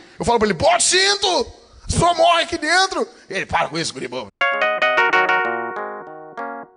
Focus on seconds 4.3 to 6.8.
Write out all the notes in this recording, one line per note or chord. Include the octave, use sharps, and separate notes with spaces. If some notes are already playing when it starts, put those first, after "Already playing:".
C#5 F5
G#3 C#4
D#5 F#5
C3 D#5 F#5
F#4 A#4
D#3 F#3 F#4 A#4
F#4 A#4
A#2
G#3 C4
D#3
A#3 C#4